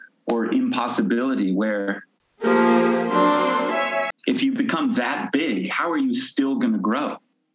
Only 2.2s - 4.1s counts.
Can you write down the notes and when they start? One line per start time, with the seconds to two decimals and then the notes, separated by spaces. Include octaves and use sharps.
2.41 F3 A3 A#3 G4 G#4 A#4
3.10 F#3 A#3 C4 D4 A#4 C6
3.71 C#5 E5 G#5